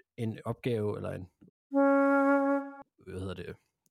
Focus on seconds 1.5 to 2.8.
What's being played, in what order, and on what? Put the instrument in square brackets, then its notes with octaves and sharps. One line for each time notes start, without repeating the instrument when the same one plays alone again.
[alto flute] C#4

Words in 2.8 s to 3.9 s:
hvad hedder det,